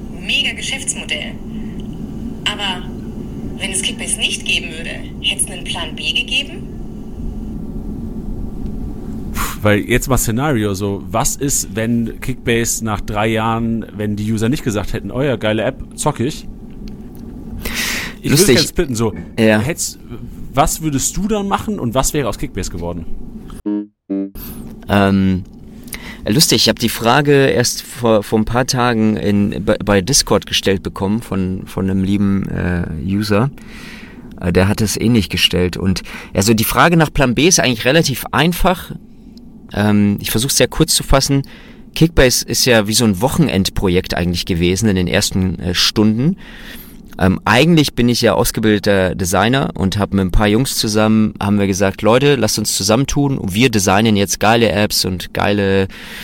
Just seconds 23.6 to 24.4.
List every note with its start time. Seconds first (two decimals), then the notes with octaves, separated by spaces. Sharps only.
23.66 G#2
24.10 G2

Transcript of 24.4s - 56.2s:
Ähm, lustig, ich habe die Frage erst vor, vor ein paar Tagen in, bei, bei Discord gestellt bekommen von, von einem lieben äh, User. Äh, der hat es ähnlich gestellt. Und also die Frage nach Plan B ist eigentlich relativ einfach. Ähm, ich versuche es sehr kurz zu fassen. Kickbase ist ja wie so ein Wochenendprojekt eigentlich gewesen in den ersten äh, Stunden. Ähm, eigentlich bin ich ja ausgebildeter Designer und habe mit ein paar Jungs zusammen, haben wir gesagt, Leute, lasst uns zusammentun wir designen jetzt geile Apps und geile